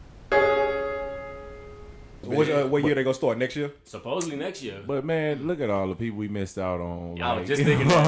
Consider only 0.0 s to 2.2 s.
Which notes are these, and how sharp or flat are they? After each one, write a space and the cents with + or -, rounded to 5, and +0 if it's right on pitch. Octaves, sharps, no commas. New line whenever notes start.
C#4 +0 G#4 +10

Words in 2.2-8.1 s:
So but- what, uh, what year they gonna start next year? Supposedly next year. But man, look at all the people we missed out on. Yeah, I was like, just you thinking know that.